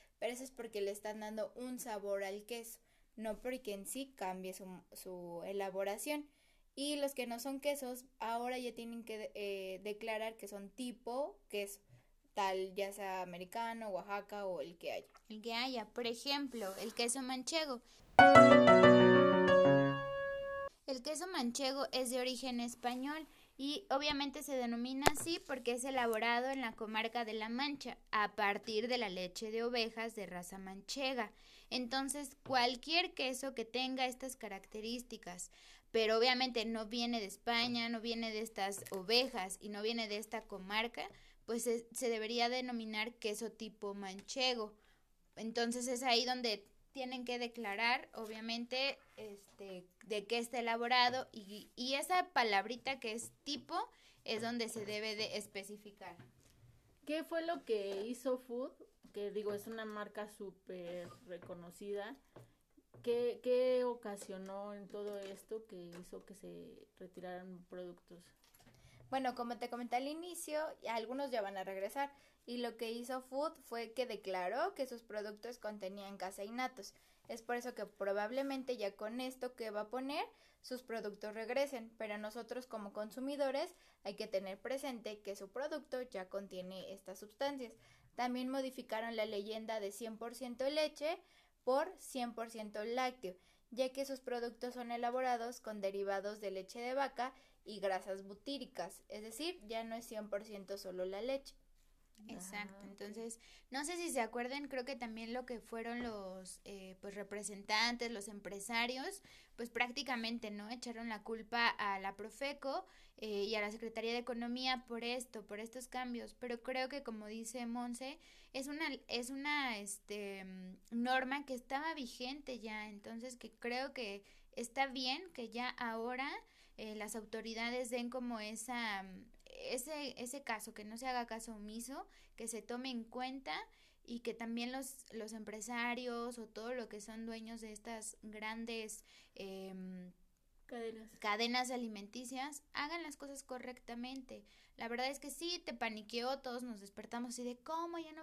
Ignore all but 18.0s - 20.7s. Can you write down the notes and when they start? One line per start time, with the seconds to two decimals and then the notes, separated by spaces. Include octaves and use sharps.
18.19 C#4 F#5
18.35 B2 E5
18.51 B2 D5
18.67 F#3 E5
18.83 B2 D5
19.00 F#3
19.15 C#4
19.32 F#3
19.48 F#3 C#5
19.65 C#3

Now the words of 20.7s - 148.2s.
El queso manchego es de origen español y obviamente se denomina así porque es elaborado en la comarca de La Mancha a partir de la leche de ovejas de raza manchega. Entonces, cualquier queso que tenga estas características, pero obviamente no viene de España, no viene de estas ovejas y no viene de esta comarca, pues se, se debería denominar queso tipo manchego. Entonces es ahí donde tienen que declarar, obviamente, este, de qué está elaborado y, y esa palabrita que es tipo es donde se debe de especificar. ¿Qué fue lo que hizo Food? Que digo, es una marca súper reconocida. ¿Qué, ¿Qué ocasionó en todo esto que hizo que se retiraran productos? Bueno, como te comenté al inicio, algunos ya van a regresar y lo que hizo Food fue que declaró que sus productos contenían caseinatos. Es por eso que probablemente ya con esto que va a poner sus productos regresen, pero nosotros como consumidores hay que tener presente que su producto ya contiene estas sustancias. También modificaron la leyenda de 100% leche por 100% lácteo, ya que sus productos son elaborados con derivados de leche de vaca y grasas butíricas, es decir, ya no es 100% solo la leche. Exacto, entonces no sé si se acuerdan, creo que también lo que fueron los eh, pues representantes, los empresarios, pues prácticamente no echaron la culpa a la Profeco eh, y a la Secretaría de Economía por esto, por estos cambios, pero creo que como dice Monse es una es una este norma que estaba vigente ya, entonces que creo que está bien que ya ahora eh, las autoridades den como esa ese, ese caso, que no se haga caso omiso, que se tome en cuenta y que también los, los empresarios o todo lo que son dueños de estas grandes eh, cadenas. cadenas alimenticias hagan las cosas correctamente. La verdad es que sí, te paniqueó, todos nos despertamos y de cómo ya no